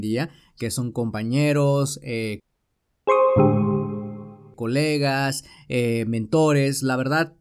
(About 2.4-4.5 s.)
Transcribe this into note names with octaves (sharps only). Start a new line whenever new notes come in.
G#4 C5 C6 C#6 D#6
A2 D3 G#3 G4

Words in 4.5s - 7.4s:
colegas, eh, mentores. La verdad